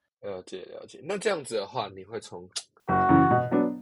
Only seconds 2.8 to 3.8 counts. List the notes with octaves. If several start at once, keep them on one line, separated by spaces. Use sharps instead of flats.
F#1 F#4
F#2 C#3 E3
B2
F#3 B3 D4